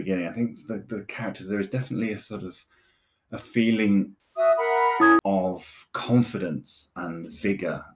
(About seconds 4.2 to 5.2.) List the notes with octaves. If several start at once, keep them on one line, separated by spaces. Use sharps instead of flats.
F#4 E5 D#6
A#4 F#5 B5
C#4 E4 D#6 G#6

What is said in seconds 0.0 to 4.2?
beginning, I think the, the character there is definitely a sort of a feeling